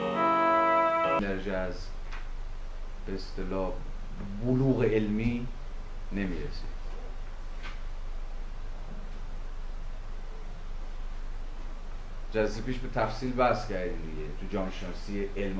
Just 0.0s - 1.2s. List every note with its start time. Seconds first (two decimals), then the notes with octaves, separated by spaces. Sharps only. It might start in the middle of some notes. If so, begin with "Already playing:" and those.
Already playing: D#2 C#3 F#3 A#3
0.15 E4
1.04 C#3 E3